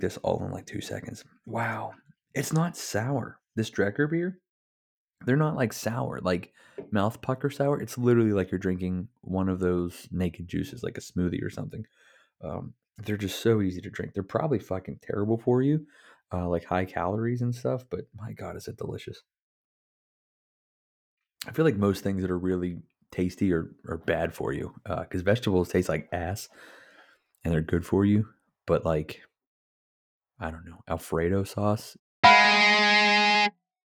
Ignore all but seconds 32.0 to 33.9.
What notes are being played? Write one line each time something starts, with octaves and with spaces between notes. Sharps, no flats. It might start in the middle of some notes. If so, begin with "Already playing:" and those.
G#3 F5 F#5 B5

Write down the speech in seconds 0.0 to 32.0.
this all in like two seconds. Wow, it's not sour. This Drekker beer, they're not like sour, like mouth pucker sour. It's literally like you're drinking one of those naked juices, like a smoothie or something. Um, they're just so easy to drink. They're probably fucking terrible for you, uh, like high calories and stuff. But my god, is it delicious? I feel like most things that are really tasty are, are bad for you because uh, vegetables taste like ass and they're good for you. But like, I don't know, Alfredo sauce